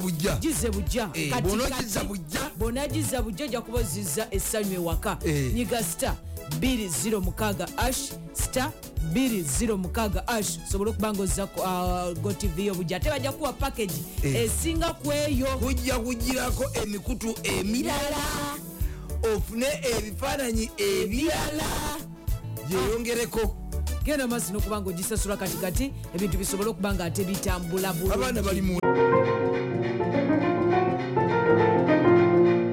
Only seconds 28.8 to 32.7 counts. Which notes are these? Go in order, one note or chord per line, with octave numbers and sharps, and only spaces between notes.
C3 F#3 A#4
A#4
A2 F#3 C5
A#4
C3 F#3
A#2 F#3
A#2 F3 A4
C#4
A#2 F3 D#4
F4
A2 F3 F4
F#4
C3 F#3
A2 F3 A4
A#4
A2 F3 A#4
A4
C3 F3
D#4
A2 F3 F4
A#2 F3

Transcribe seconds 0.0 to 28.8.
bujja. bujja. Eh, bujja. ojja kuba ozizza essanyu ewaka. Eh. nyiga star 206 ash star 206 ash sobole okubanga ozza ku, ah, go tv yo bujja ate bajja kuwa package Eh. esinga ku eyo. Kujja kugirako emikutu emirala ofune ebifaananyi ebirala gyeyongereko genda maaso n'okubanga ogisasula katikati ebintu bisobole okuba nga ate bitambula Abaana bali mu nnyo.